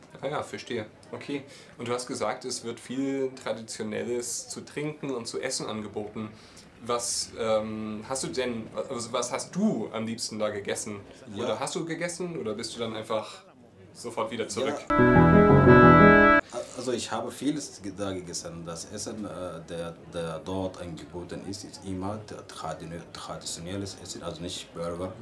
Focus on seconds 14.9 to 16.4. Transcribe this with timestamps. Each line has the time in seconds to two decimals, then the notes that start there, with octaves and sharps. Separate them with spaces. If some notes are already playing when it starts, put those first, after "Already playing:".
Already playing: D4 E4
14.98 B2
15.15 E2
15.33 G#3
15.49 F#1
15.65 B2 D4 E4
15.83 E2
16.00 G#3